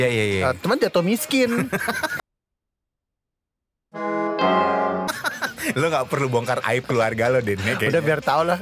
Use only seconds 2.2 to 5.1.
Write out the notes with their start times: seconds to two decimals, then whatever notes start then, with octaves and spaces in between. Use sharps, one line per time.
3.94 E3 G#3
4.39 F#2 G#3 C#4 G4 C5